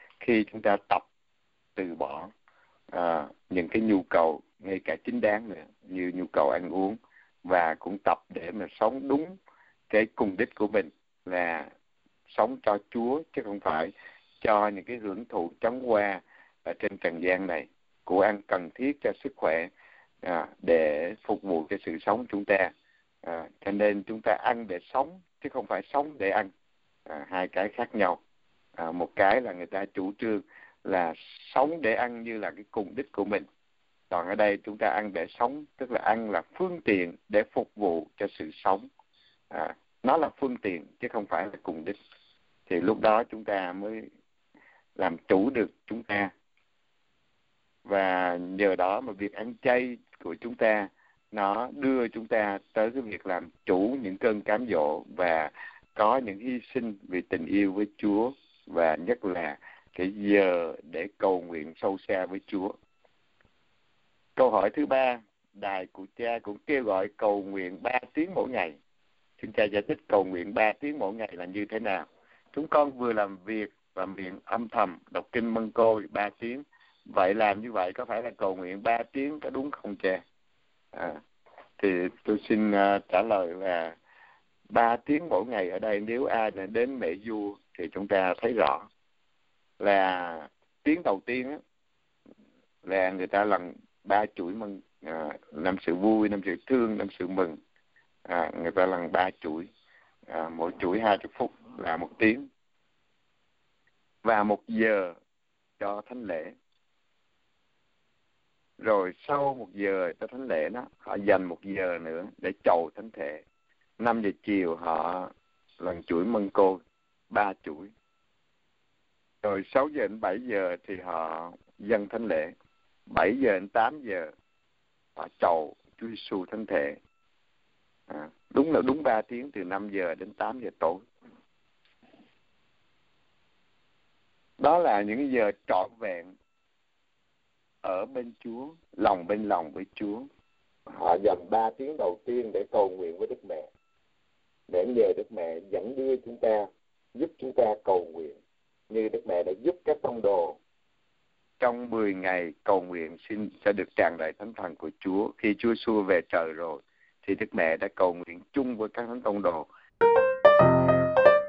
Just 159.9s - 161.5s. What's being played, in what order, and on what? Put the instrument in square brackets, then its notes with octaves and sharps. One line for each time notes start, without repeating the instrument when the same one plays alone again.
[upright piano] A#4
C5
D5
F2 C3 F3 D#5
D#5
C5
D5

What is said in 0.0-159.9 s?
khi chúng ta tập từ bỏ à, những cái nhu cầu ngay cả chính đáng nữa như nhu cầu ăn uống và cũng tập để mà sống đúng cái cùng đích của mình là sống cho Chúa chứ không phải cho những cái hưởng thụ chóng qua ở trên trần gian này. Của ăn cần thiết cho sức khỏe à, để phục vụ cho sự sống chúng ta à, cho nên chúng ta ăn để sống chứ không phải sống để ăn. À, hai cái khác nhau. À, một cái là người ta chủ trương là sống để ăn như là cái cùng đích của mình. Còn ở đây chúng ta ăn để sống tức là ăn là phương tiện để phục vụ cho sự sống. À, nó là phương tiện chứ không phải là cùng đích. Thì lúc đó chúng ta mới làm chủ được chúng ta. Và nhờ đó mà việc ăn chay của chúng ta nó đưa chúng ta tới cái việc làm chủ những cơn cám dỗ và có những hy sinh vì tình yêu với Chúa và nhất là cái giờ để cầu nguyện sâu xa với Chúa. Câu hỏi thứ ba, đài của cha cũng kêu gọi cầu nguyện ba tiếng mỗi ngày. Xin cha giải thích cầu nguyện ba tiếng mỗi ngày là như thế nào. Chúng con vừa làm việc và miệng âm thầm đọc kinh mân côi ba tiếng. Vậy làm như vậy có phải là cầu nguyện ba tiếng có đúng không cha? À, thì tôi xin uh, trả lời là ba tiếng mỗi ngày ở đây nếu ai đến mẹ du thì chúng ta thấy rõ là tiếng đầu tiên là người ta lần ba chuỗi mừng à, năm sự vui năm sự thương năm sự mừng. À, người ta lần ba chuỗi à, mỗi chuỗi hai chục phút là một tiếng. Và một giờ cho thánh lễ rồi sau một giờ cho thánh lễ đó họ dành một giờ nữa để chầu thánh thể. Năm giờ chiều họ lần chuỗi mân cô ba chuỗi. Rồi sáu giờ đến bảy giờ thì họ dân thánh lễ. Bảy giờ đến tám giờ họ chầu Chúa Giêsu thánh thể. À, đúng là đúng ba tiếng từ năm giờ đến tám giờ tối. Đó là những giờ trọn vẹn ở bên Chúa, lòng bên lòng với Chúa. Họ dành ba tiếng đầu tiên để cầu nguyện với Đức Mẹ, để nhờ Đức Mẹ dẫn đưa chúng ta, giúp chúng ta cầu nguyện, như Đức Mẹ đã giúp các tông đồ trong 10 ngày cầu nguyện xin sẽ được tràn đầy thánh thần của Chúa. Khi Chúa xua về trời rồi, thì Đức Mẹ đã cầu nguyện chung với các thánh tông đồ